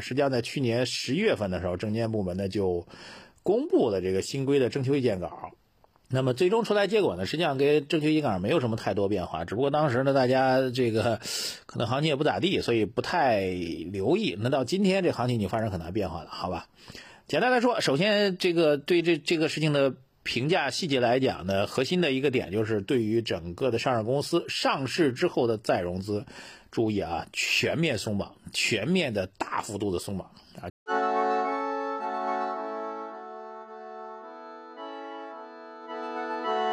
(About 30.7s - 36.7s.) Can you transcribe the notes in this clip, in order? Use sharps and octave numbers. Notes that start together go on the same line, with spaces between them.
A3 C#4 F#4 A4 F#6
E6
C#6
E6
C#4 A4 C#6
A3 C#4 F#4 A4 A5
A5
C#6
E6
A3 C#4 E4 A4
A3 F#4 A4
A3 F#4 A4
B3 E4 A4
C#4 E4 A4 B5
B3 E4 A4
B3 E4 A4 B5
A5
F#5
A5
A3 F#4 A4 B5